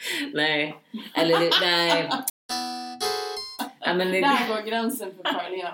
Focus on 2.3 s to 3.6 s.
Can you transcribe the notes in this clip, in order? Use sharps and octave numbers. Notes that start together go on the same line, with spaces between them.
B3 E4 D5
F#4 G#4 A4 B4 C5
C6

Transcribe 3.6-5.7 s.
Ja, men det, Där går gränsen för Paulina.